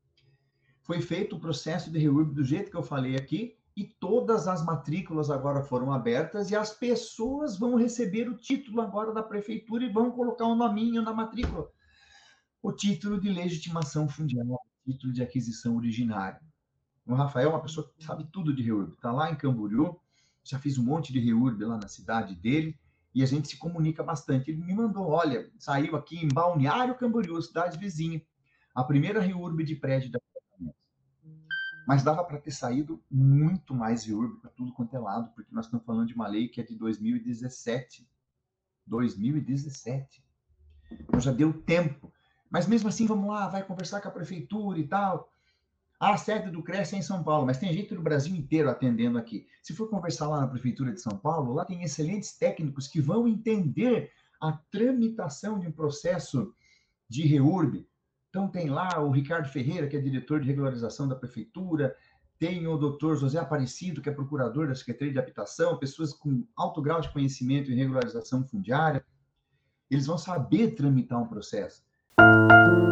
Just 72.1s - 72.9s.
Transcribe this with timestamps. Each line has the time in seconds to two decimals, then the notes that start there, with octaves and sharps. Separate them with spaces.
72.18 A2 F5 F6
72.50 F5 F6
72.65 F3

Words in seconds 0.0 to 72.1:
foi feito o processo de reurb do jeito que eu falei aqui, e todas as matrículas agora foram abertas e as pessoas vão receber o título agora da prefeitura e vão colocar um nominho na matrícula. O título de legitimação fundiária, o título de aquisição originária. O Rafael é uma pessoa que sabe tudo de reurb. Está lá em Camboriú, já fiz um monte de reurb lá na cidade dele, e a gente se comunica bastante. Ele me mandou, olha, saiu aqui em Balneário Camboriú, cidade vizinha, a primeira reurb de prédio da mas dava para ter saído muito mais reurb para tudo quanto é lado, porque nós estamos falando de uma lei que é de 2017. 2017. Então já deu tempo. Mas mesmo assim, vamos lá, vai conversar com a prefeitura e tal. A sede do Cresce é em São Paulo, mas tem gente do Brasil inteiro atendendo aqui. Se for conversar lá na prefeitura de São Paulo, lá tem excelentes técnicos que vão entender a tramitação de um processo de reurb, então, tem lá o Ricardo Ferreira, que é diretor de regularização da prefeitura, tem o doutor José Aparecido, que é procurador da Secretaria de Habitação, pessoas com alto grau de conhecimento em regularização fundiária. Eles vão saber tramitar um processo.